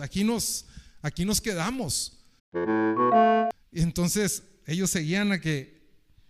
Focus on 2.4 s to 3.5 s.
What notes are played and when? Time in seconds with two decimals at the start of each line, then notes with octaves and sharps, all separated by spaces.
2.54 F2
2.66 A2
2.97 B2 C#6
3.12 A3 F5